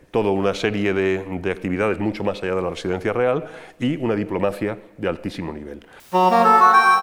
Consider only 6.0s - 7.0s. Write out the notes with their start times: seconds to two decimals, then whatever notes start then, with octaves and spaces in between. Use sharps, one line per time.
6.13 F#3
6.31 A#3
6.44 A4
6.60 F#4
6.73 G5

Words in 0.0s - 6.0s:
toda una serie de, de, actividades mucho más allá de la residencia real y una diplomacia de altísimo nivel.